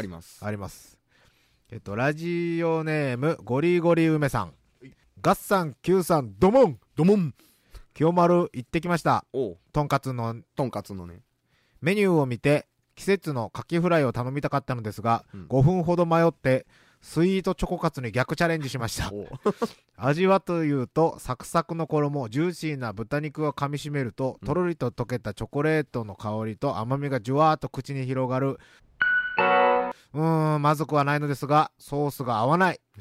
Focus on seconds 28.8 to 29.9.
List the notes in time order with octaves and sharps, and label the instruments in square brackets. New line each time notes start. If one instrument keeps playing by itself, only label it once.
[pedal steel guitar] F#6
[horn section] F#3 A#4 [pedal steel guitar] B3 B4 A5